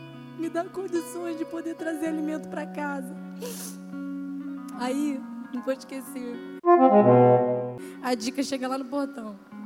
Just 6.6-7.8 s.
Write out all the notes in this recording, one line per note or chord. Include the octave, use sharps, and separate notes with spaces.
F4
C4
G#3
B2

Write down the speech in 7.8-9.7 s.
a dica chega lá no portão.